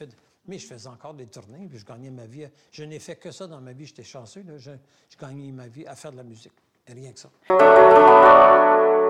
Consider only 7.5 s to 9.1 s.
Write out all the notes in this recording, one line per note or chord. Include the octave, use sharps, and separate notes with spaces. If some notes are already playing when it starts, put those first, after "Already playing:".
Already playing: F#3
A3 D4
F#3
A3 D4
B3
F#4 D5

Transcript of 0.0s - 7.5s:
fait de... Mais je faisais encore des tournées, puis je gagnais ma vie. Je n'ai fait que ça dans ma vie. J'étais chanceux. Là. Je, je gagnais ma vie à faire de la musique. Rien que ça.